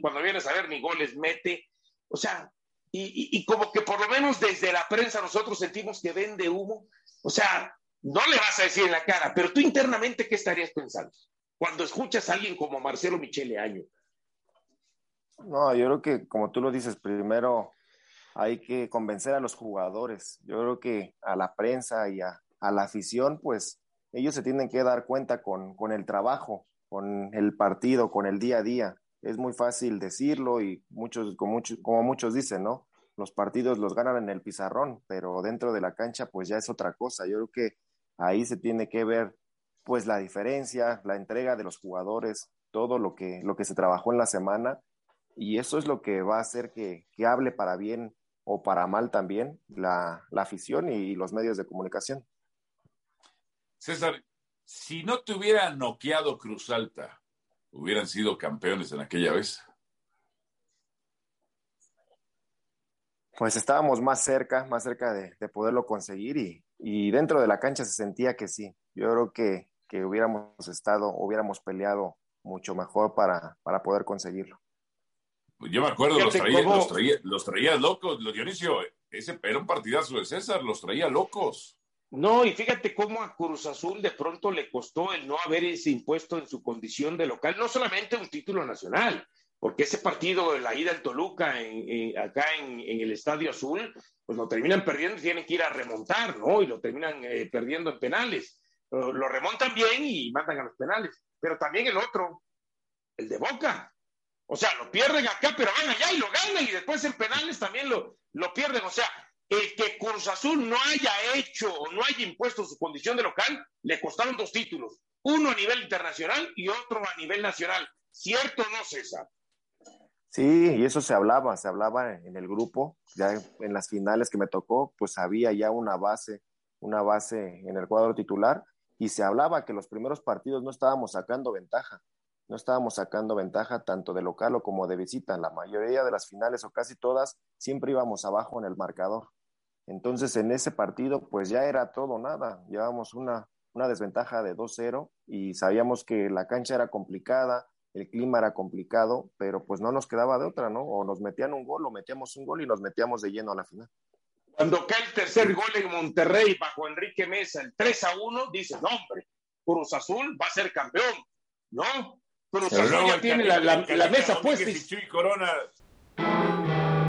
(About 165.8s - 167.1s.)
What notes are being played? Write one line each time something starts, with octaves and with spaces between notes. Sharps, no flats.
F3 G#3 A#3 E4 A4
G4 G#4 G5
E2 D#3 G4 B4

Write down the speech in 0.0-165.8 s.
Cuando vienes a ver ni goles mete. O sea, y, como que por lo menos desde la prensa nosotros sentimos que vende humo. O sea, no le vas a decir en la cara, pero tú internamente, ¿qué estarías pensando? Cuando escuchas a alguien como Marcelo Michele Año. No, yo creo que como tú lo dices, primero hay que convencer a los jugadores. Yo creo que a la prensa y a, la afición, pues ellos se tienen que dar cuenta con, con el trabajo, con el partido, con el día a día es muy fácil decirlo y muchos como, muchos, como muchos dicen, ¿no? Los partidos los ganan en el pizarrón, pero dentro de la cancha pues ya es otra cosa. Yo creo que ahí se tiene que ver pues la diferencia, la entrega de los jugadores, todo lo que, lo que se trabajó en la semana y eso es lo que va a hacer que, que hable para bien o para mal también la, la afición y, los medios de comunicación. César, si no te hubiera noqueado Cruz Alta, hubieran sido campeones en aquella vez? Pues estábamos más cerca, más cerca de, poderlo conseguir y, y, dentro de la cancha se sentía que sí. Yo creo que, que hubiéramos estado, hubiéramos peleado mucho mejor para, para poder conseguirlo. Pues yo me acuerdo, los traía, los, traía, los traía locos, Dionisio, ese era un partidazo de César, los traía locos. No, y fíjate cómo a Cruz Azul de pronto le costó el no haber ese impuesto en su condición de local, no solamente un título nacional, porque ese partido, la ida en Toluca, en, acá en, el Estadio Azul, pues lo terminan perdiendo y tienen que ir a remontar, ¿no? Y lo terminan eh, perdiendo en penales. Lo, remontan bien y mandan a los penales. Pero también el otro, el de Boca. O sea, lo pierden acá, pero van allá y lo ganan y después en penales también lo, lo pierden. O sea, el que Cruz Azul no haya hecho o no haya impuesto su condición de local, le costaron dos títulos, uno a nivel internacional y otro a nivel nacional. ¿Cierto o no, César? Sí, y eso se hablaba, se hablaba en el grupo, ya en las finales que me tocó, pues había ya una base, una base en el cuadro titular, y se hablaba que los primeros partidos no estábamos sacando ventaja, no estábamos sacando ventaja tanto de local o como de visita. La mayoría de las finales o casi todas, siempre íbamos abajo en el marcador. Entonces, en ese partido, pues ya era todo nada. Llevábamos una, una desventaja de 2-0 y sabíamos que la cancha era complicada, el clima era complicado, pero pues no nos quedaba de otra, ¿no? O nos metían un gol o metíamos un gol y nos metíamos de lleno a la final. Cuando cae el tercer gol en Monterrey bajo Enrique Mesa, el 3 a 1, dices, no, hombre, Cruz Azul va a ser campeón, ¿no? Cruz Azul ya tiene la, la, mesa puesta y, Corona,